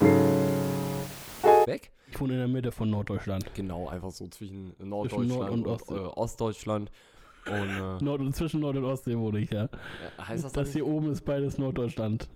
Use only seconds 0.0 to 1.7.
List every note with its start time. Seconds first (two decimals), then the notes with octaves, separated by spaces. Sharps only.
0.01 G#2 C#3 F#3 A4 C7
1.44 F#4 G#4 A4 D#5 G#5